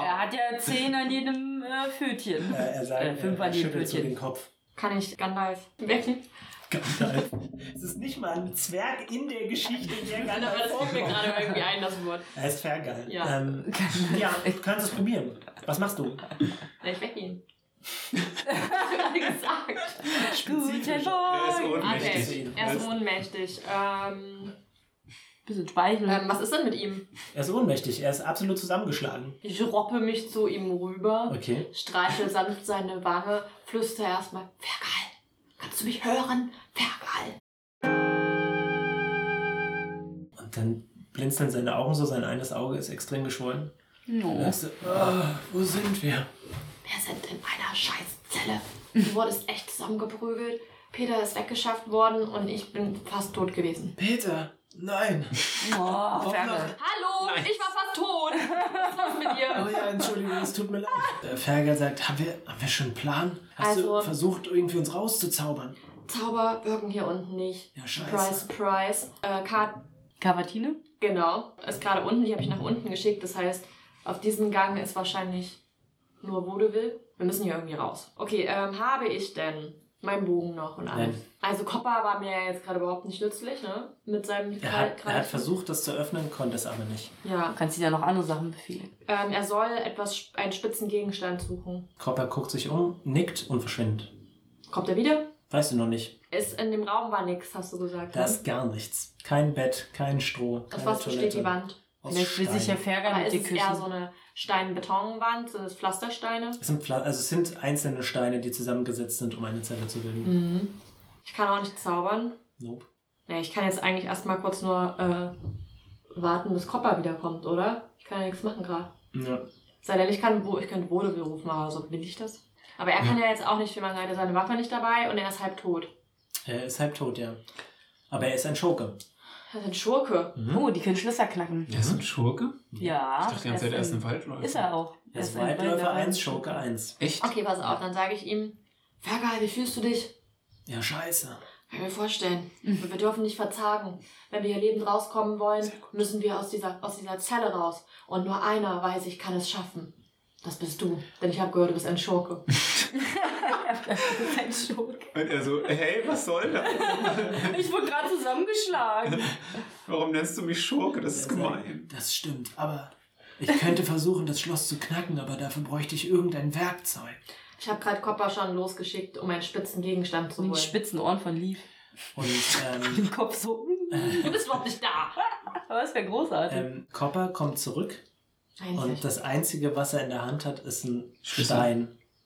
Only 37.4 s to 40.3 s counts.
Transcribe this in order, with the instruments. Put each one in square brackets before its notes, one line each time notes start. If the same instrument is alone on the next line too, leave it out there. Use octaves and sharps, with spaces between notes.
[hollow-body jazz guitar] F2 D#3 C4 [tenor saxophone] G#4 [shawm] G5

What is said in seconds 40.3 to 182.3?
Und dann blinzeln seine Augen so. Sein eines Auge ist extrem geschwollen. No. Ist so, ah, wo sind wir? Wir sind in einer Scheißzelle. Du wurdest echt zusammengeprügelt. Peter ist weggeschafft worden und ich bin fast tot gewesen. Peter, nein. Oh, Fergal. Hallo, ich war fast tot. Was ist mit Oh dir? ja, Entschuldigung, es tut mir leid. Der Fergal sagt, haben wir, haben wir schon einen Plan? Hast Also- du versucht, irgendwie uns rauszuzaubern? Zauber wirken hier unten nicht. Ja, scheiße. Surprise, surprise. Äh, Kat, Cavatine? genau, ist gerade unten. Die habe ich nach unten geschickt. Das heißt, auf diesem Gang ist wahrscheinlich nur Vaudeville. Wir müssen hier irgendwie raus. Okay, ähm, habe ich denn meinen Bogen noch und alles? Nein. Also Copper war mir ja jetzt gerade überhaupt nicht nützlich, ne? Mit seinem Er hat, er hat versucht, das zu öffnen, konnte es aber nicht. Ja. Du kannst dir ja noch andere Sachen befehlen. Ähm, er soll etwas, einen spitzen Gegenstand suchen. Cropper guckt sich um, nickt und verschwindet. Kommt er wieder? Weißt du noch nicht. Ist in dem Raum war nix, hast du gesagt. Da ne? ist gar nichts. Kein Bett, kein Stroh, Aus keine was besteht die Toilette. Wand? Aus Vielleicht will sich ja Aber mit ist es eher so eine Stein-Betonwand? Sind es Pflastersteine? Es sind, Pla- also es sind einzelne Steine, die zusammengesetzt sind, um eine Zelle zu bilden. Mhm. Ich kann auch nicht zaubern. Nope. Ja, ich kann jetzt eigentlich erstmal kurz nur äh, warten, bis Copper wiederkommt, oder? Ich kann ja nichts machen gerade. Ja. Sei denn, ich kann, ich kann Vaudeville rufen, aber so will ich das. Aber er kann ja jetzt auch nicht viel machen, er hat ja seine Waffe nicht dabei und er ist halb tot. Er ist halb tot, ja. Aber er ist ein Schurke. Er ist ein Schurke. Oh, die können Schlösser knacken. Er ist ein Schurke? Ja. Ich dachte die ganze Zeit, er ist ein Waldläufer. Ist er auch. Er ist ein Waldläufer Waldläufer. 1, Schurke 1. Echt? Okay, pass auf, dann sage ich ihm, Fergal, wie fühlst du dich? Ja, scheiße. Kann ich mir vorstellen. Und wir dürfen nicht verzagen. Wenn wir hier lebend rauskommen wollen, müssen wir aus dieser, aus dieser Zelle raus. Und nur einer weiß, ich kann es schaffen. Das bist du. Denn ich habe gehört, du bist ein Schurke. ein Schurk. Und er so, hey, was soll das? Ich wurde gerade zusammengeschlagen. Warum nennst du mich Schurke? Das ist gemein. Das stimmt, aber ich könnte versuchen, das Schloss zu knacken, aber dafür bräuchte ich irgendein Werkzeug. Ich habe gerade Copper schon losgeschickt, um einen spitzen Gegenstand zu holen. die spitzen Ohren von Leaf. Und ähm, Im Kopf so. du bist überhaupt nicht da. Aber das wäre großartig. ähm, Copper kommt zurück Nein, und das Einzige, was er in der Hand hat, ist ein. Stein.